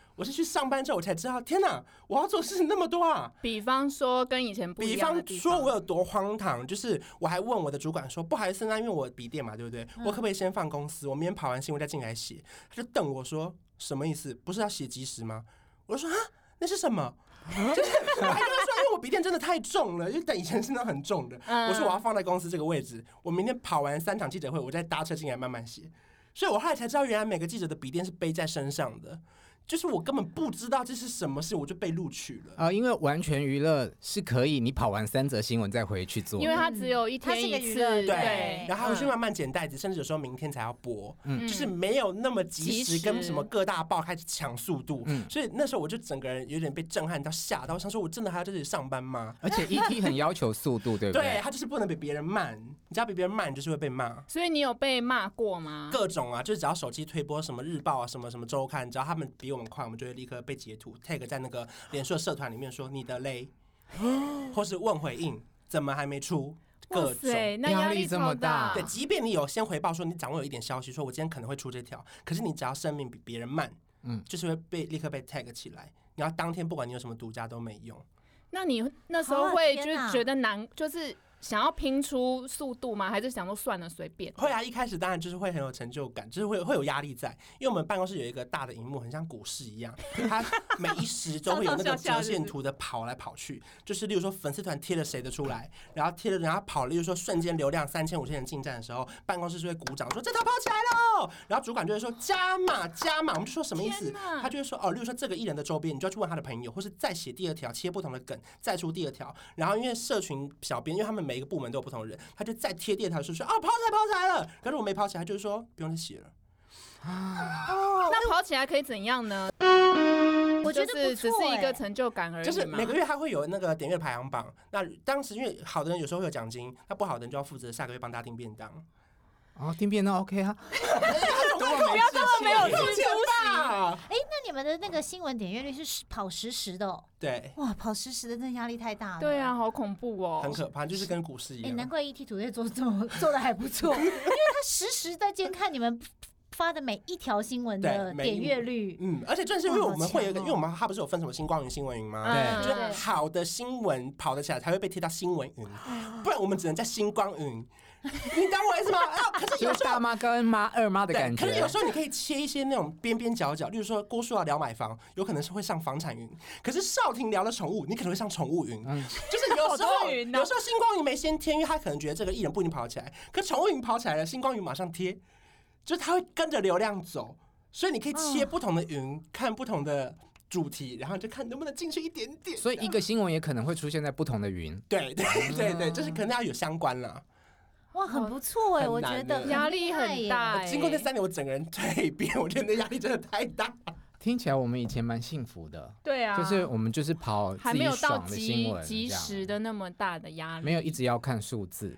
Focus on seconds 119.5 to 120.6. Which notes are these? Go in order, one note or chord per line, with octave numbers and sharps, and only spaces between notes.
F#4 C#6
D#4